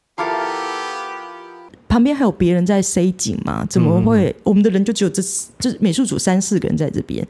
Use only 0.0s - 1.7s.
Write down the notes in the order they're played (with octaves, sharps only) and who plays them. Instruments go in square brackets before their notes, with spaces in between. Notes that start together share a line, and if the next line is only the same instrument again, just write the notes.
[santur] F3 E4 D6 [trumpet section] B3 G4 [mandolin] A4 A#4 F5